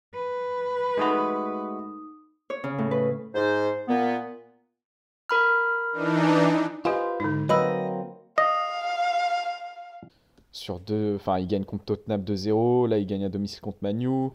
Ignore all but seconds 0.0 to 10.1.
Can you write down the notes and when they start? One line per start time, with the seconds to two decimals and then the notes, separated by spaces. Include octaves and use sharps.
0.14 B4
0.97 G#3 A3 D#4 F#4 D#6
2.50 C#5
2.64 C#3
2.78 A2
2.91 B4
3.35 G#2 C5
3.88 A#2 B3
5.29 A#4 B5 F6
5.92 E3 D4 D#4
6.85 F4 G4 B4 C5 D#5 G#5
7.20 G#2 D3 D#4
7.49 F#3 A#3 C4 B4 D#5 B5 E6
8.38 D#5 F5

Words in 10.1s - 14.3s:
sur deux. Enfin, il gagne contre Tottenham 2-0, là, il gagne à domicile contre Manu.